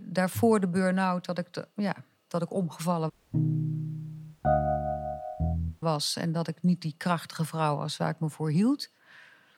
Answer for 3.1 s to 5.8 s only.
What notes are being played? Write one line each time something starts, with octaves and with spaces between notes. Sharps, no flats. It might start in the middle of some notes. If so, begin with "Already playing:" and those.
B2 D#3
D2 D#5 F5 F#5
E1 E2